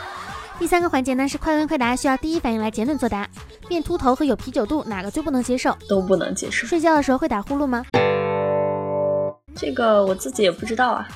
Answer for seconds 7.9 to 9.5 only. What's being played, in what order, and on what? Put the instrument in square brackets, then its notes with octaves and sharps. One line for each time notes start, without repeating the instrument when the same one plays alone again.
[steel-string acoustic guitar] G2 D3